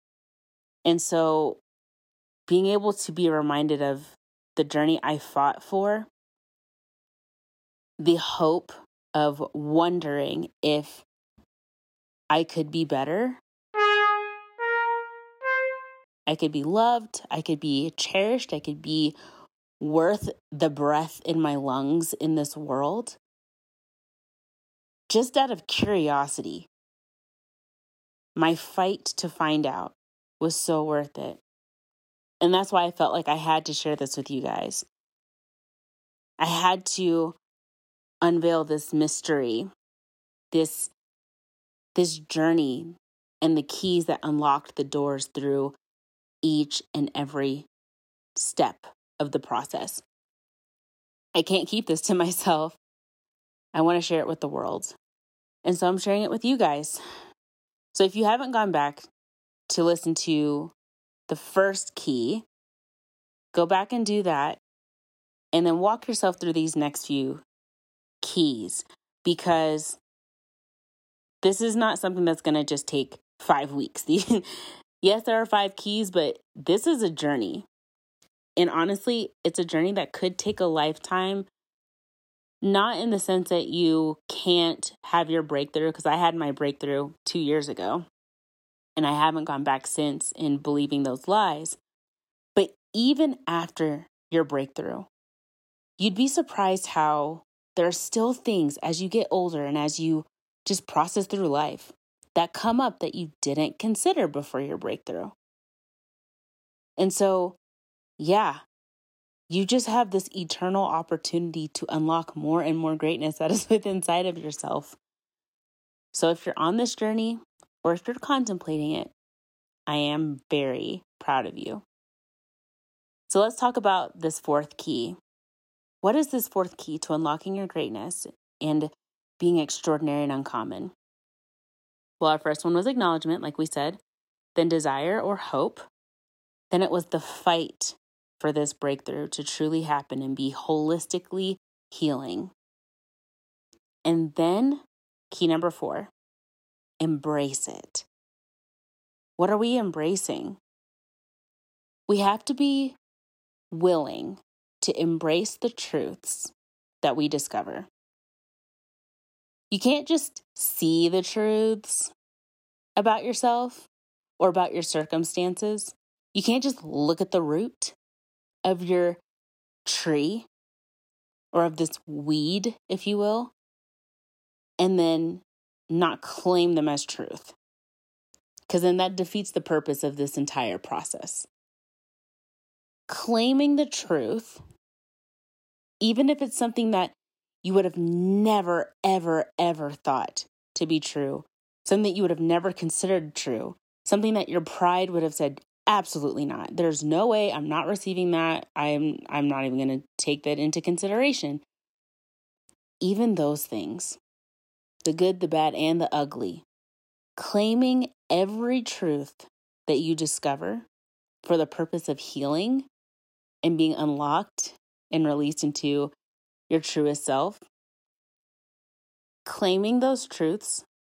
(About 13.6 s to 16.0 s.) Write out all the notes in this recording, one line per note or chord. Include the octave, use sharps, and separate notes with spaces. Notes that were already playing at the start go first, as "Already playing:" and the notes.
G#4
A#4
C5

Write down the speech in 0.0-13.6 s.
And so being able to be reminded of the journey I fought for, the hope of wondering if I could be better,